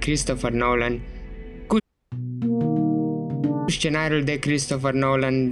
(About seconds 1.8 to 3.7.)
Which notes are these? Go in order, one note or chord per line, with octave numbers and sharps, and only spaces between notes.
B2
A#3
D#3
G3
C#3
D4